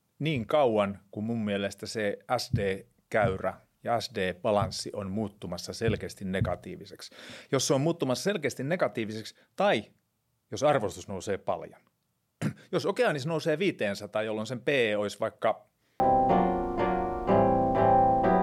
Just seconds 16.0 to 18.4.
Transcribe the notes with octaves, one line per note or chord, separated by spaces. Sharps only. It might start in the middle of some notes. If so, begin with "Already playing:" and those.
Already playing: B2 G3 C4 E4
F#3 A#3 D4 F4
F#3 A#3 D4 F4
A2 E3 G3 C4
A2 E3 G3 C4
F#3 B3 E4 G4